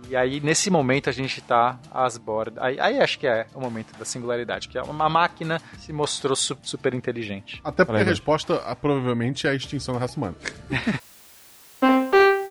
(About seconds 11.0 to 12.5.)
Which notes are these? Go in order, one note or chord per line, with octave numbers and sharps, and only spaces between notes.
C4
G4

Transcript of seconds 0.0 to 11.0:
E aí, nesse momento, a gente tá às bordas. Aí, aí acho que é o momento da singularidade, que é uma máquina se mostrou su super inteligente. Até porque a resposta a, provavelmente é a extinção da raça humana.